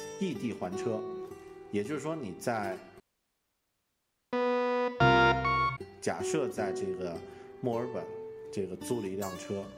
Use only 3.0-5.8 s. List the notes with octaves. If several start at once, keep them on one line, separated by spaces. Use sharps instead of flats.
B3
C2 C3 F4 A#4 F5
C#6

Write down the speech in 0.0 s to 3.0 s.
异地还车，也就是说你在